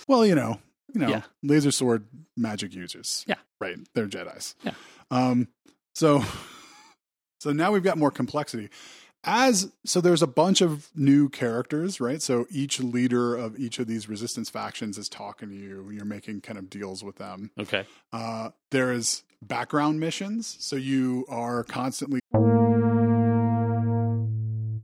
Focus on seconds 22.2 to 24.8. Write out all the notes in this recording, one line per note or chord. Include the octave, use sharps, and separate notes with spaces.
A2 A#3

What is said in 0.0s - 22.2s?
Well, you know, you know, Yeah. laser sword magic users. Yeah. Right. They're Jedi's. Yeah. Um, so, so now we've got more complexity. As so, there's a bunch of new characters, right? So each leader of each of these resistance factions is talking to you. You're making kind of deals with them. Okay. Uh, there is background missions, so you are constantly.